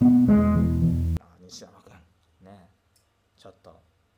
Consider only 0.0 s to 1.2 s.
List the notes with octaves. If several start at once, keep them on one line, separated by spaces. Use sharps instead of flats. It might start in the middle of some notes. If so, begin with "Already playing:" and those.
B2 B3
E2 G#3
B2 E3
E2